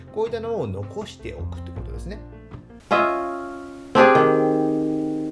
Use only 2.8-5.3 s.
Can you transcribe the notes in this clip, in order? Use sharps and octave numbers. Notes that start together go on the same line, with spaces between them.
C#4 F4 D#5 E5
C4 D4 G4 G#4
D#3